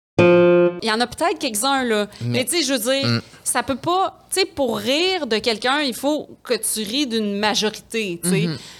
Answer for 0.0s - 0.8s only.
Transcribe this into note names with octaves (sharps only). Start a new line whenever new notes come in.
F3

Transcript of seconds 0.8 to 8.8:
Il y en a peut-être quelques-uns, là. Mais, tu sais, je veux dire, ça peut pas. Tu sais, pour rire de quelqu'un, il faut que tu ris d'une majorité, tu sais.